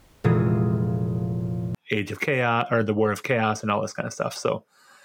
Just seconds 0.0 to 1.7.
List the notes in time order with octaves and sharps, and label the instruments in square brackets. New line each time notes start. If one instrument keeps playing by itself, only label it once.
[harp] F1 A#2 E3 G#3 D#6